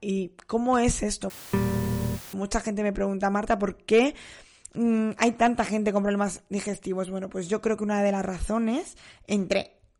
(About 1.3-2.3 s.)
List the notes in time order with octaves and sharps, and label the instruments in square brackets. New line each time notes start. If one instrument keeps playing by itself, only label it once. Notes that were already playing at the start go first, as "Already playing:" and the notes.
[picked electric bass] E1 A#2 G3